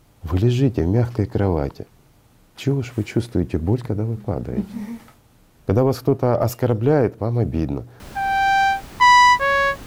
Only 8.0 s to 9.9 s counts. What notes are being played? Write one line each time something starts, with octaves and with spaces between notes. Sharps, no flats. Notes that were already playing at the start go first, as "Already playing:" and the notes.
G5
B5
C#5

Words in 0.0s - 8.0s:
Вы лежите в мягкой кровати. Чего ж вы чувствуете боль, когда вы падаете? Когда вас кто-то оскорбляет, вам обидно.